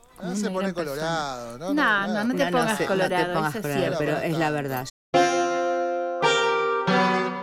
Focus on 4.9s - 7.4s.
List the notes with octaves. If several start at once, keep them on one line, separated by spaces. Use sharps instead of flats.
C4 F4
G4 A#4
F#3 B3